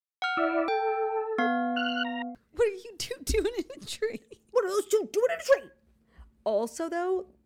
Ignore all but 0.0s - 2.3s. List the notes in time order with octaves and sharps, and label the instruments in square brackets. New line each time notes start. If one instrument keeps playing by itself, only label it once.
[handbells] F#5 F6
[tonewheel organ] E4 D5 E5
[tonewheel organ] A4 [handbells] G5
[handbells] B3 F5
[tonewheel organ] F6 F#6
A#5